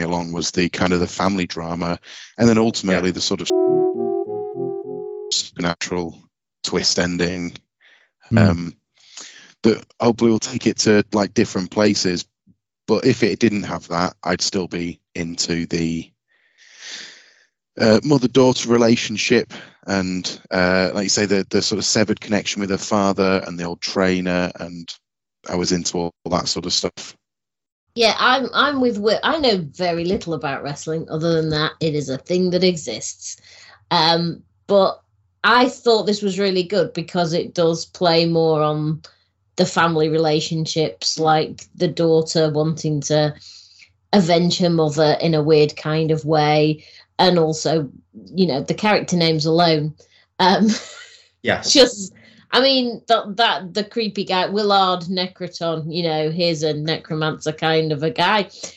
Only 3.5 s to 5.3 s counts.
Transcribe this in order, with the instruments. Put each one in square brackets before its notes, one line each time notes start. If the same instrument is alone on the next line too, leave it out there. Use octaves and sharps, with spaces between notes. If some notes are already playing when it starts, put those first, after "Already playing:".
Already playing: [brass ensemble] E4 F#4
C3 E3
A#2 F3 F4 G4
A2 F3 F#4 G#4
C3 F3 F4 G4
C3 F3 F#4 G#4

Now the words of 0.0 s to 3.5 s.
along was the kind of the family drama, and then ultimately the sort of